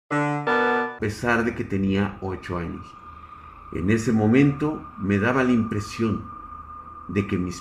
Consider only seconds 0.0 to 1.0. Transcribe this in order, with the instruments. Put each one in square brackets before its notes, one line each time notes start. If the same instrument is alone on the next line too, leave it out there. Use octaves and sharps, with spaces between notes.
[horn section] D3
B2 B3 A#4 D5 A5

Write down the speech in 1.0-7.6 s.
pesar de que tenía ocho años. En ese momento me daba la impresión de que mis